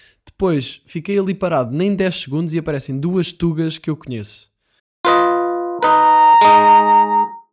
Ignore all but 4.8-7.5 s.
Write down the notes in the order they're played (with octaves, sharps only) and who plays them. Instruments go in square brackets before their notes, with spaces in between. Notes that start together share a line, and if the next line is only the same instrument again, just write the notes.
[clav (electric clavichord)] F4 B4 D#5
[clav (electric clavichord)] D#4 B4 [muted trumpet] A#5
[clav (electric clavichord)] G#3 D#4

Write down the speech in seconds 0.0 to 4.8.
Depois fiquei ali parado nem 10 segundos e aparecem duas tugas que eu conheço.